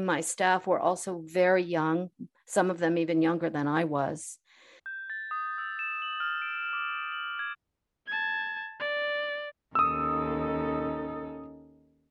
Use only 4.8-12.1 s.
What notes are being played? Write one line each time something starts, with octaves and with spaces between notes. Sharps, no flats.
G6
A6
D#6
E6
E7
F#7
F6
D7
D6
F#7
G#6
A5 G#6
D5
D#2 C#4 D#4 A4 D#6 E6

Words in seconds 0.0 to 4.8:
my staff were also very young some of them even younger than i was.